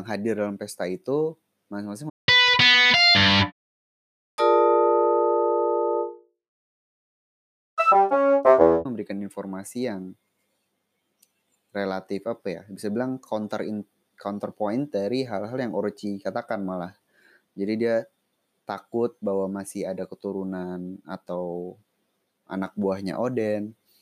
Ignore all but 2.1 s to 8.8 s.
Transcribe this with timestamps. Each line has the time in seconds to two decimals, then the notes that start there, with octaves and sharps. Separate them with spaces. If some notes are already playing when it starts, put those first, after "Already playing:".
2.29 B4
2.60 B3
2.94 F5
3.15 G2
4.38 F4 G#4 A#4 D5 A5 D#6
7.77 E6
7.92 G3
8.11 C#4
8.45 C3
8.58 E2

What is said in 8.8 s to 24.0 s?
memberikan informasi yang relatif apa ya bisa bilang counter in, counterpoint dari hal-hal yang Orochi katakan malah. Jadi dia takut bahwa masih ada keturunan atau anak buahnya Oden